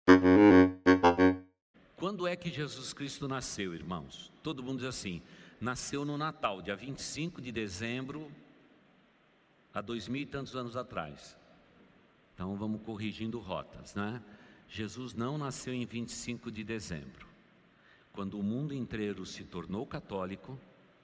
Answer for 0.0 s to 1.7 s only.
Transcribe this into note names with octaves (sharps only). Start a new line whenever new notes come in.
F#2
F#2
G#2
F#2
F#2
F2
F#2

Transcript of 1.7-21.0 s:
Quando é que Jesus Cristo nasceu, irmãos? Todo mundo diz assim: nasceu no Natal, dia 25 de dezembro, há dois mil e tantos anos atrás. Então vamos corrigindo rotas, né? Jesus não nasceu em 25 de dezembro. Quando o mundo inteiro se tornou católico,